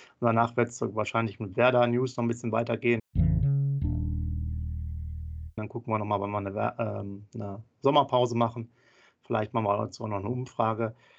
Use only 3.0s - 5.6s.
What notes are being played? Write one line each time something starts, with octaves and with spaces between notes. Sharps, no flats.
A1 F2 C#3 E3
C#3
D#1 D4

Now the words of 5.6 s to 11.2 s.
Dann gucken wir nochmal, wann wir eine, ähm, eine Sommerpause machen. Vielleicht machen wir dazu noch eine Umfrage